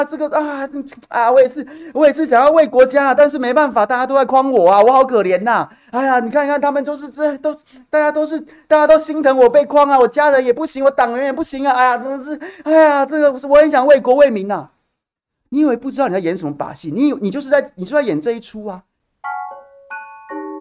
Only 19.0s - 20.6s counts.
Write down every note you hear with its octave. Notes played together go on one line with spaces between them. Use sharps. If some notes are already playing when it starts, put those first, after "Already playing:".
F#5 G#5 A5 C#6 F6 B6
C#5
A5 C#6 F#6 D#7
D#4 G4 C#5 A5 C#6 A#6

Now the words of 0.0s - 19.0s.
这个啊啊，我也是我也是想要为国家啊，但是没办法，大家都在诓我啊，我好可怜呐、啊！哎呀，你看看他们都是这都大家都是大家都心疼我被诓啊，我家人也不行，我党员也不行啊！哎呀，真的是哎呀，这个我很想为国为民呐、你以为不知道你在演什么把戏？你你就是在你就在演这一出啊！